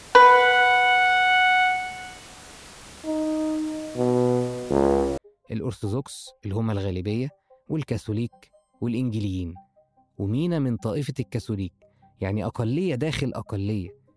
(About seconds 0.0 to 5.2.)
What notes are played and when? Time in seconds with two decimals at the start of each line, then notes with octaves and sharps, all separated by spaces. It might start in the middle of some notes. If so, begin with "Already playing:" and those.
0.15 B4 F#5
3.05 D#4
3.96 B2
4.71 C#2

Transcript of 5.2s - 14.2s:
الأرثوذكس اللي هم الغالبية والكاثوليك والإنجيليين ومينا من طائفة الكاثوليك؟ يعني أقلية داخل أقلية